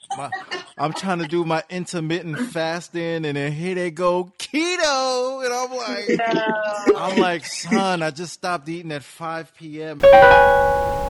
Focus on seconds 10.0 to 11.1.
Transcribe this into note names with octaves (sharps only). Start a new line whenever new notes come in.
C#5
G5
B4
G#5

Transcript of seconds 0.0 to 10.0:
My, I'm trying to do my intermittent fasting and then here they go keto. And I'm like, I'm like, son, I just stopped eating at 5 p.m.